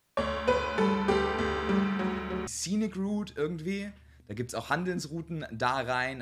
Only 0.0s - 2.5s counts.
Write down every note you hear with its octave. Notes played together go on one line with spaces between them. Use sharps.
D2 C#5
D2 B4
G3 A4
D2 G4
D2
G3
F#3
F#3